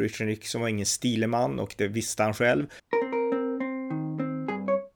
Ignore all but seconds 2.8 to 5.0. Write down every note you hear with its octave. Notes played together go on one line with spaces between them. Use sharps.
A#4
C4
A#4
C4
C4
D#3
C4
G2 G#4
C#5